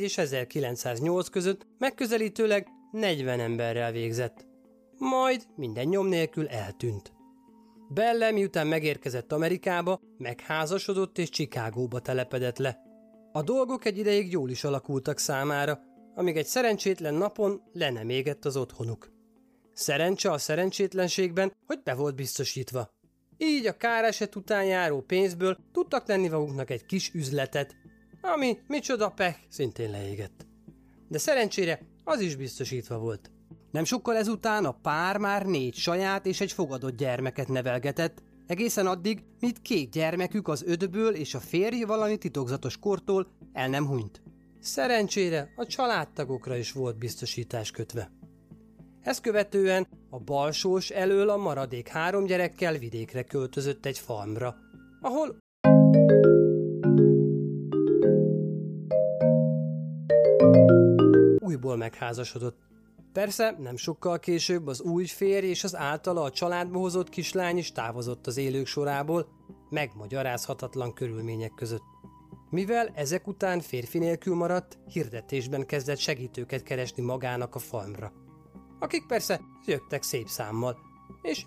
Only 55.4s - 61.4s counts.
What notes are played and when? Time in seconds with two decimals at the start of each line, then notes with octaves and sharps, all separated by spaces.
55.64 D#3 G#3 C4 C5 D#5
55.94 A#4 D5
56.09 G#4 C5
56.24 F4 G#4
56.83 D3 G#3 C4 F4
56.98 F4 G#4
57.72 D#4 G4
57.87 F4 G#4
58.02 D#3 G3 A#3 G#4 C5
58.91 C5 D#5
59.21 D#3 A#3 C5 D#5
60.10 A#4 D5
60.25 G#4 C5
60.40 A#2 F3 C4 A#4 D5
60.54 C5 D#5
60.69 F4
60.99 D#4 G4
61.14 G4 A#4